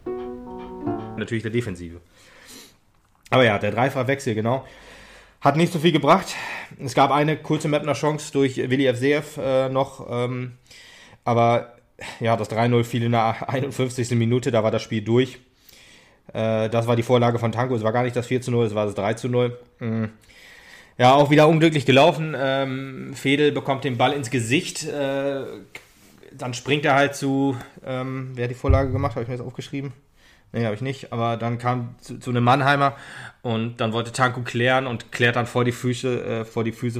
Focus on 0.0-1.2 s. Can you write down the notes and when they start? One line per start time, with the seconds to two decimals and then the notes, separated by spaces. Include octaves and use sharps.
0.06 B3 F#4
0.26 B3
0.46 F#3
0.66 F#3
0.81 D4
0.86 A2 F4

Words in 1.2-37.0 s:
Natürlich der Defensive. Aber ja, der Dreifachwechsel, genau. Hat nicht so viel gebracht. Es gab eine kurze Mapner Chance durch Willi FCF äh, noch. Ähm, aber ja, das 3-0 fiel in der 51. Minute, da war das Spiel durch. Äh, das war die Vorlage von Tanko. Es war gar nicht das 4 0, es war das 3 0. Mhm. Ja, auch wieder unglücklich gelaufen. Ähm, Fedel bekommt den Ball ins Gesicht. Äh, dann springt er halt zu. Ähm, wer hat die Vorlage gemacht? Habe ich mir das aufgeschrieben? Nee, habe ich nicht. Aber dann kam zu, zu, einem Mannheimer und dann wollte Tanko klären und klärt dann vor die Füße, äh, vor die Füße